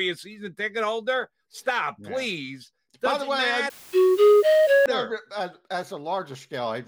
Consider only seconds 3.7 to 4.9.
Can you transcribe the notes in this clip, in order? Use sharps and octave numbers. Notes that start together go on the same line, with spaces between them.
F#4
G#4
D#5
C#5